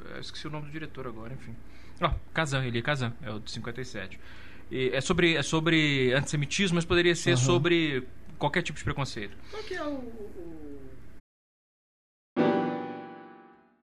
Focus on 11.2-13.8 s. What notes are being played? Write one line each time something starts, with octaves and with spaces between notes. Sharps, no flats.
A#2 E3 F#3 B3 D4 G4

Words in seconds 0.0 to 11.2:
Eu esqueci o nome do diretor agora, enfim. Ah, Kazan, ele é Kazan, é o de 57. E é sobre, é sobre antissemitismo, mas poderia ser Aham. sobre qualquer tipo de preconceito. Qual que é o. o...